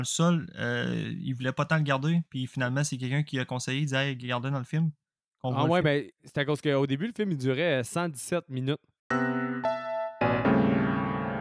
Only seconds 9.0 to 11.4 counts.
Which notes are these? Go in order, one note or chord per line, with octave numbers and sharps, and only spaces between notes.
C3 B3 E6 F#6 A#6
E5 A5
A1 B2 D5 G#5 D#7
D#2 A2 C#3 G3 A3 C4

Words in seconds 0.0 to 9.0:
sol, euh, il voulait pas tant le garder, puis finalement c'est quelqu'un qui a conseillé, il disait hey, garder dans le film. Ah ouais, ben, c'est à cause qu'au début, le film, il durait euh, 117 minutes.